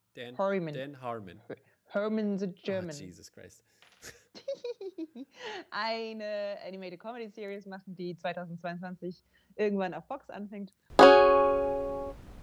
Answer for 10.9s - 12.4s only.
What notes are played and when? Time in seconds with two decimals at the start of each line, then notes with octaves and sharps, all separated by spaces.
10.99 C#4 F#4 G#4